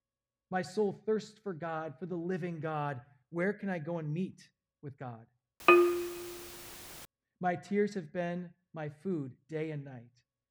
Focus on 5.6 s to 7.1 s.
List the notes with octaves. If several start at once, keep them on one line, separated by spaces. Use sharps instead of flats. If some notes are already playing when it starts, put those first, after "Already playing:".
F4